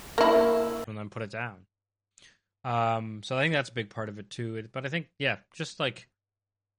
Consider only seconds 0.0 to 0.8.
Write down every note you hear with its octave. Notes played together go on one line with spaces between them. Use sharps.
A#3 E4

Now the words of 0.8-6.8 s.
and then put it down. Um, so I think that's a big part of it too. But I think, yeah, just like,